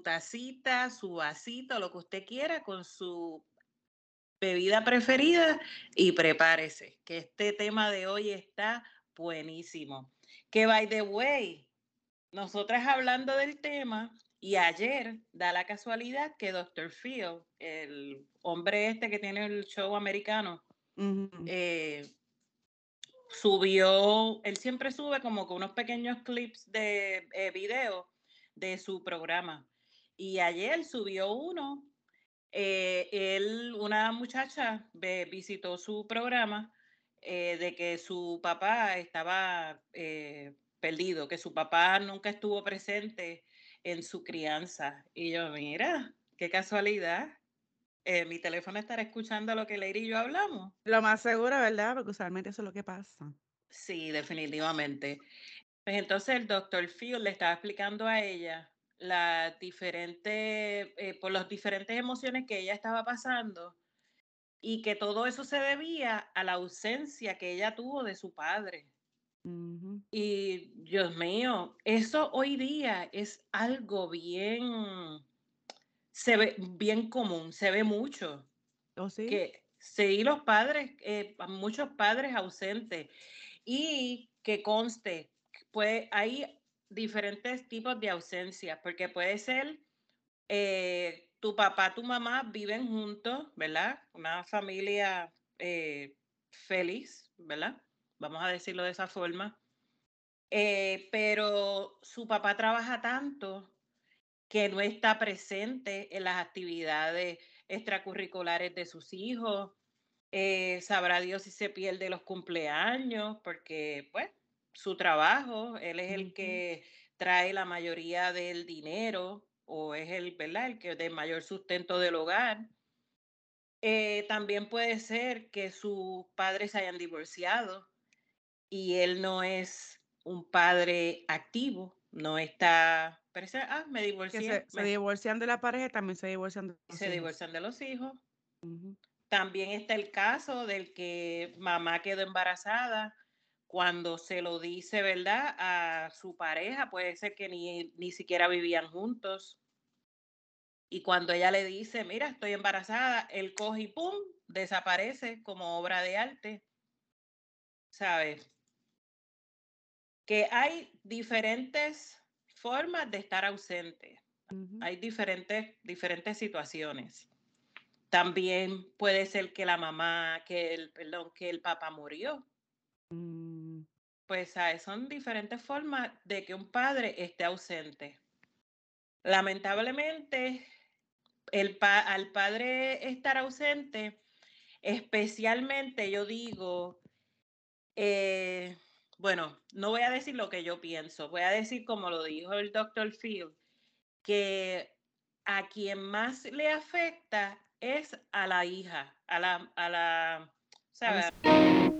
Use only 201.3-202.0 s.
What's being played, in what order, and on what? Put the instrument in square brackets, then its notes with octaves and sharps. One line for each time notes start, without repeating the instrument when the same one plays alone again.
[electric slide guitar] F#3 C4 F4 A#4 [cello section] D#4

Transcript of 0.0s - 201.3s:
tacita, su vasito, lo que usted quiera con su bebida preferida y prepárese, que este tema de hoy está buenísimo. Que by the way, nosotras hablando del tema y ayer da la casualidad que Dr. Phil, el hombre este que tiene el show americano, eh, subió, él siempre sube como con unos pequeños clips de eh, video de su programa. Y ayer subió uno, eh, él, una muchacha visitó su programa eh, de que su papá estaba eh, perdido, que su papá nunca estuvo presente en su crianza. Y yo, mira, qué casualidad. mi teléfono estará escuchando lo que Leire y yo hablamos. Lo más seguro, ¿verdad? Porque usualmente eso es lo que pasa. Sí, definitivamente. Pues entonces el doctor Field le estaba explicando a ella la diferente, eh, por las diferentes emociones que ella estaba pasando y que todo eso se debía a la ausencia que ella tuvo de su padre. Y Dios mío, eso hoy día es algo bien, se ve bien común, se ve mucho. ¿Oh, sí? Que sí, los padres, eh, muchos padres ausentes. Y que conste, pues hay diferentes tipos de ausencia, porque puede ser eh, tu papá, tu mamá viven juntos, ¿verdad? Una familia eh, feliz, ¿verdad? Vamos a decirlo de esa forma. Eh, pero su papá trabaja tanto que no está presente en las actividades extracurriculares de sus hijos. sabrá Dios si se pierde los cumpleaños, porque pues su trabajo, él es el que trae la mayoría del dinero o es el, ¿verdad? El que de mayor sustento del hogar. Eh, también puede ser que sus padres se hayan divorciado y él no es un padre activo, no está, ah, me divorcié. Se, divorcian de la pareja, también se divorcian de los Se divorcian de los hijos. También está el caso del que mamá quedó embarazada cuando se lo dice, ¿verdad? A su pareja, puede ser que ni, ni siquiera vivían juntos. Y cuando ella le dice, mira, estoy embarazada, él coge y ¡pum! desaparece como obra de arte. ¿Sabes? Que hay diferentes formas de estar ausente. Hay diferentes, diferentes situaciones. También puede ser que la mamá, que el, perdón, que el papá murió. Mm pues son diferentes formas de que un padre esté ausente. Lamentablemente, el al padre estar ausente, especialmente yo digo, eh, bueno, no voy a decir lo que yo pienso, voy a decir como lo dijo el doctor Field, que a quien más le afecta es a la hija, a la, a la,